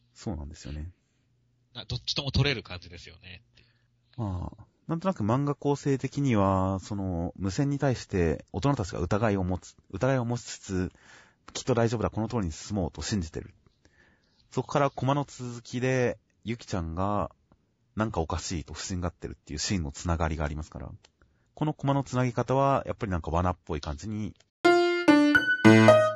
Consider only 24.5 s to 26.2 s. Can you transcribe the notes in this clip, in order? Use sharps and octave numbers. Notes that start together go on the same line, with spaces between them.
F4
D4
F#6
A2
D#5